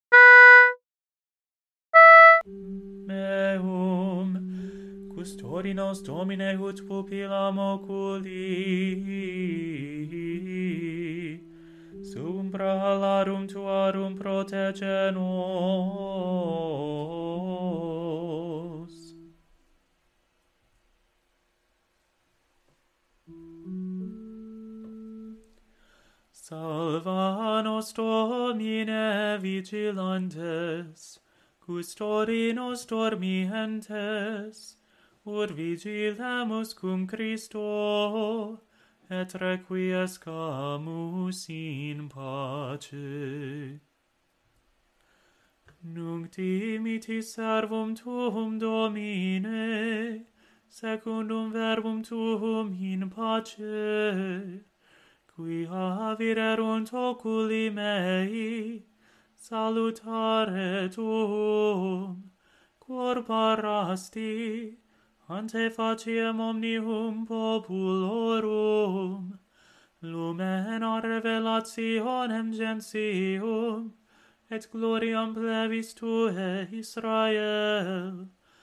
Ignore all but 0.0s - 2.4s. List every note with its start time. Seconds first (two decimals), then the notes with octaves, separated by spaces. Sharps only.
0.13 B4
1.95 E5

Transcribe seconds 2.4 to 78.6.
meum. Custodi nos Domine ut pupillam oculi. Sumbra larum tuarum protege nos. Salva nos domine vigilantes, custodi nos dormientes, ut vigilamus cum Christo, et requiescamus in pace. Nunc dimiti servum tuum Domine, secundum verbum tuum in pace, qui avirerunt oculi mei, salutare tuum, cor parasti, ante faciem omnium populorum, lumen a revelationem gentium, et gloriam plebis tue Israel.